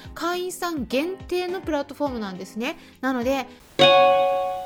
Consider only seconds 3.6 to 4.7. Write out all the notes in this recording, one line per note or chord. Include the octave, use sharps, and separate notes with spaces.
C#5 F#5 G#5